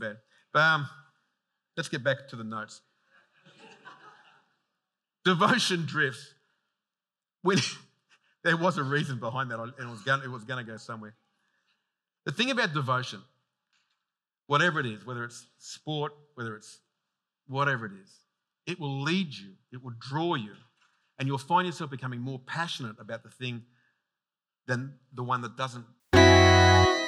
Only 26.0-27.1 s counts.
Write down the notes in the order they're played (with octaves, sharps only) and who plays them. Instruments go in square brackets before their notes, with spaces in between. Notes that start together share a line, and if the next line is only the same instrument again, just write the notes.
[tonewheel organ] F#2 G#5 [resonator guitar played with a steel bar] C4 E4 [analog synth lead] F#4 [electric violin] D#5 B6